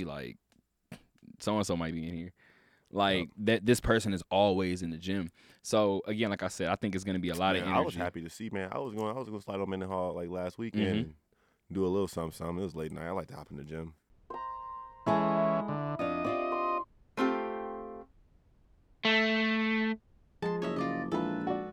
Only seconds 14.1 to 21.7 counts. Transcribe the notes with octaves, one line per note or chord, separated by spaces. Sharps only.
C5 A#5
E3 G#3 C#4 E4 G#4 A4
D3
F2 D4 D#5 F5
C4 F4 G4 D5
C6
A3 C4 F4 G4
A3
F3 G#3 A5 C6
F#1 C#5 D#5 E5
C#3 F4 D5 D#5
A#1 E3 G#3 D#4 F4 A4 B4 B5
F#4 D5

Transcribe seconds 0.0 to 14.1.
like, "So and so might be in here." Like that, this person is always in the gym. So again, like I said, I think it's gonna be a lot Man, of energy. I was happy to see, man. I was going, I was going to slide on hall like last weekend Mm-hmm. and do a little something, something. It was late night. I like to hop in the gym.